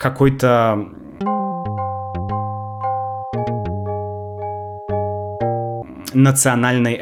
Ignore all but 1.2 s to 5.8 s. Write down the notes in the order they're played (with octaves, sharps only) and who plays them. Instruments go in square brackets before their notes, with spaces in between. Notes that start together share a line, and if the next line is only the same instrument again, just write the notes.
[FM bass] G3
[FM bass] G#3 [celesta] C5 G5 C6
[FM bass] G3
F3
G#2
[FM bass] G2 [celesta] C5 G5 C6
[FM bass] F2
G2
[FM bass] G#2 [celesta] C5 G5 C6
[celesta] C5 G5 C6
[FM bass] A#2 [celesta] G#4 D#5 G#5
[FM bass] A#2
G#2
F2
G2
[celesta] G#4 D#5 G#5
G#4 D#5 G#5
[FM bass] G2 [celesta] G#4 D#5 G#5
[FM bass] A#2 [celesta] F4 A#4 D5 G5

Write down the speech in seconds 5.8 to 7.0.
национальной